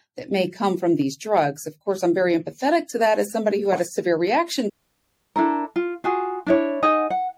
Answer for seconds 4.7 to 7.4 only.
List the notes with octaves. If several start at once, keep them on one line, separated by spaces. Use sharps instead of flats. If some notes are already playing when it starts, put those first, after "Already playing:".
D4 E4 A4 A#4
F4
F4 F#4 G#4
D4 E4 C#5
D#4 G#4 D#5 F#5
F#5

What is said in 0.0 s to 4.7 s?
that may come from these drugs of course i'm very empathetic to that as somebody who had a severe reaction